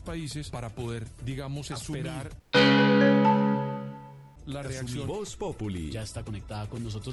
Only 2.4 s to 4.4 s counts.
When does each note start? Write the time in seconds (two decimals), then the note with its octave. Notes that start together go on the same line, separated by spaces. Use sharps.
2.54 C#3 G#3 C#4 B4
2.78 B4
3.01 C#5
3.25 A5